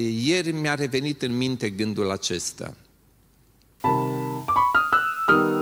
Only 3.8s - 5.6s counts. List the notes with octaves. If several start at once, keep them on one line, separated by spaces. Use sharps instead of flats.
C3 D#3 G3 A5 B5
D6
B5 C#6
D#6 F6
E6 F#6
D#3 G3 B3 D#4 D#6 F6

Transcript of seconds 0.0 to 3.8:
ieri mi-a revenit în minte gândul acesta.